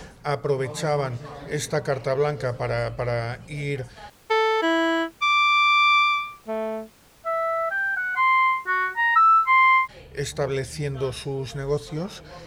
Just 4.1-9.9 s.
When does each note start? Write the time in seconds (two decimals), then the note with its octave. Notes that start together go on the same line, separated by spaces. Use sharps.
4.30 A4
4.62 E4
5.22 D6
6.47 A3
7.26 E5
7.71 G5
7.97 F#5
8.16 C6
8.67 F#4
8.96 A#5
9.16 E6
9.47 C6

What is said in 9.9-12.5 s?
estableciendo sus negocios